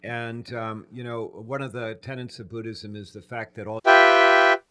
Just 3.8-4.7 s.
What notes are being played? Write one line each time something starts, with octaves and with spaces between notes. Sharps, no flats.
F4 G4 B4 E5 G5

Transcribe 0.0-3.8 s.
And, um, you know, one of the tenets of Buddhism is the fact that all